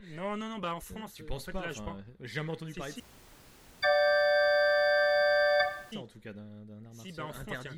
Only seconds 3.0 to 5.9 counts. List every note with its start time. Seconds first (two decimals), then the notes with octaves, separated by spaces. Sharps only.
3.83 D5 F#5 D6 G6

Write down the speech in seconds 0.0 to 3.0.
Non, non, non, bah en France. tu euh, penses en fait, pas là, je pense- J'ai jamais entendu Si, parler si.